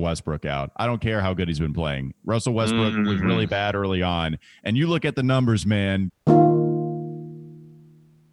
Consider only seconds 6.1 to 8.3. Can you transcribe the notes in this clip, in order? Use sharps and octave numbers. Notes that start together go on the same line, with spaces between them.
D#3 A#3 F4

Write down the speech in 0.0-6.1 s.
Westbrook out. I don't care how good he's been playing. Russell Westbrook mm-hmm. was really bad early on, and you look at the numbers, man.